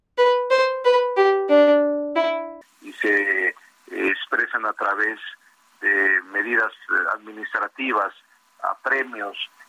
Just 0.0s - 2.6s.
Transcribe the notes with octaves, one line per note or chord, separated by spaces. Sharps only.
B4
C5
B4
G4
D4
E4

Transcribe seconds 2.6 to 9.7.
y se expresan a través de medidas administrativas, a premios,